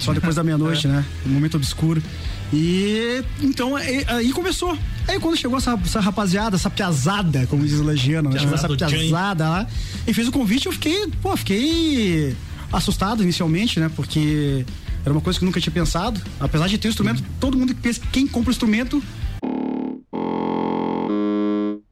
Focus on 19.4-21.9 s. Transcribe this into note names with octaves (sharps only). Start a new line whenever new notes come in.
D1
F1
G#2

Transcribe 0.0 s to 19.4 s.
Só né? depois da meia-noite, né? Um momento obscuro. E então aí, aí começou. Aí quando chegou essa, essa rapaziada, essa piazada, como diz o Legiano, né? Chegou essa piazada lá e fez o convite, eu fiquei, pô, fiquei assustado inicialmente, né? Porque era uma coisa que eu nunca tinha pensado. Apesar de ter um instrumento, todo mundo que pensa que quem compra o instrumento